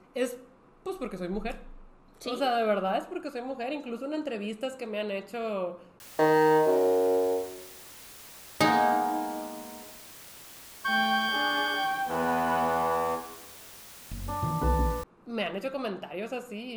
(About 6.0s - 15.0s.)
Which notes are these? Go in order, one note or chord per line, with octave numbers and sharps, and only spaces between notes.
D#3
F#2
G#3 A#3 B3 D#4
A3 G5 C#6 G6
D4 G#4
G5
E2 E3 B3 B4
F#1
D4
A#2 D#3 E3
B1 B4 A5
A#1